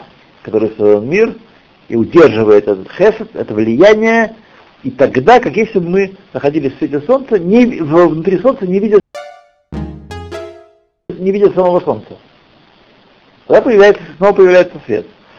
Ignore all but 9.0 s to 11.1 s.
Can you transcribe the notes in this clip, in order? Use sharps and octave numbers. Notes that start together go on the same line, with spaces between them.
D5 F5 F#5
D2 D#3 F3 G#3
F2 G#4
F4 G#4 A#4 E5 F5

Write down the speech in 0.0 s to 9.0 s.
которые создал мир, и удерживает этот хесед, это влияние, и тогда, как если бы мы находились в свете солнца, не, внутри солнца, не видя,